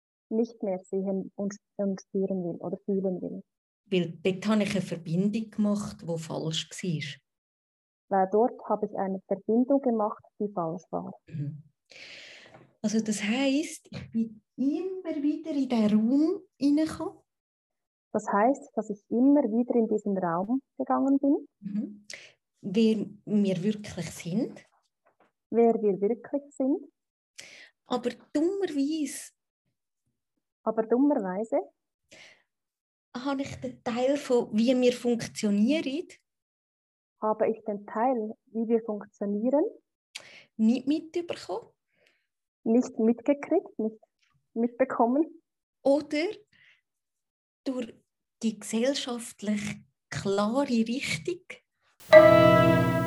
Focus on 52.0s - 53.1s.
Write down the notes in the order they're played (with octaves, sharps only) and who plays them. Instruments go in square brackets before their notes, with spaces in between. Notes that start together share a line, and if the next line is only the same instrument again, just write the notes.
[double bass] F1 A#1 [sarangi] E4 [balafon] D#5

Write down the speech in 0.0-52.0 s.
Nicht mehr sehen und, und spüren will oder fühlen will. Weil dort habe ich eine Verbindung gemacht, die falsch war. Weil dort habe ich eine Verbindung gemacht, die falsch war. Mhm. Also das heißt, ich bin immer wieder in diesen Raum hineingekommen. Das heißt, dass ich immer wieder in diesen Raum gegangen bin. Mhm. Wer wir wirklich sind. Wer wir wirklich sind. Aber dummerweise. Aber dummerweise. Habe ich den Teil von, wie wir funktionieren. Habe ich den Teil, wie wir funktionieren. Nicht mitbekommen. Nicht mitgekriegt, nicht mitbekommen. Oder durch die gesellschaftlich klare Richtung.